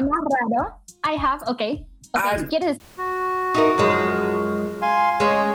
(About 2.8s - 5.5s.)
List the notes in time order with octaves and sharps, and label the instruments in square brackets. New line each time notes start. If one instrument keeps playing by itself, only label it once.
[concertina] F#4
[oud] D#4 E4 A#4
F#2 F3 G#3
[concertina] F5 G#5 C6
[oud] G#3 C#4 [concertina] C#5 D#5